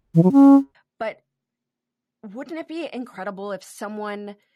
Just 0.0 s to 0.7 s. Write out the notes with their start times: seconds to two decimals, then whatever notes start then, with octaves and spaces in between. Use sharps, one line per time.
0.15 E3
0.23 F#3
0.32 C#4